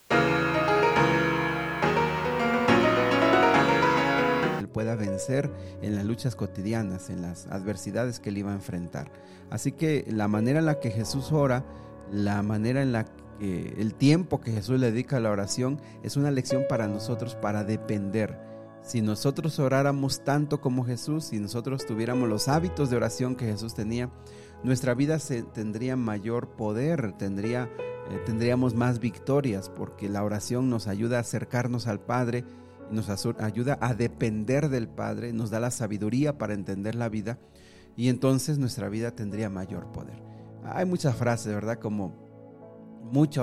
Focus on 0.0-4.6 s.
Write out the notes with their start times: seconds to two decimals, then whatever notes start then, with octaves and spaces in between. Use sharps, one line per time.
0.10 D#2 C#3 E3 A#3
0.54 D#4
0.68 G#4
0.83 A#4
0.96 C#2 C#3 E3 A#4
1.82 D#2 D#3 F#3 G#4
1.97 A#4
2.25 B3
2.39 A#3
2.54 B3
2.68 A#1 A#2 F#3 C#4
2.83 D#4
2.97 B3
3.11 C#4
3.22 E4
3.33 F#4
3.43 A#4
3.54 C#2 C#3 E3 G#4
3.68 A#4
3.82 B4
3.97 C#4
4.18 B3
4.42 D#3 F#3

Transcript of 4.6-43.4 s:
él pueda vencer en las luchas cotidianas, en las adversidades que él iba a enfrentar. Así que la manera en la que Jesús ora, la manera en la que el tiempo que Jesús le dedica a la oración es una lección para nosotros para depender. Si nosotros oráramos tanto como Jesús, si nosotros tuviéramos los hábitos de oración que Jesús tenía, nuestra vida tendría mayor poder, tendría eh, tendríamos más victorias porque la oración nos ayuda a acercarnos al Padre, nos ayuda a depender del Padre, nos da la sabiduría para entender la vida y entonces nuestra vida tendría mayor poder. Hay muchas frases, ¿verdad? Como mucha